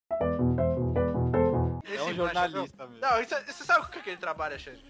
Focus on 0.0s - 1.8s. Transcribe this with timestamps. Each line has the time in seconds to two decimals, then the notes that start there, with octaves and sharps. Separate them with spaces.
0.11 E5
0.20 E1 B4 D5
0.39 E2 B2
0.58 E1 C5 E5
0.77 E2 B2
0.96 E1 B4 D5
1.14 E2 B2
1.33 E1 A4 C5
1.52 E2 B2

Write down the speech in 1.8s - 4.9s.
É um jornalista mesmo. Não, isso, você sabe com que ele trabalha, Xande?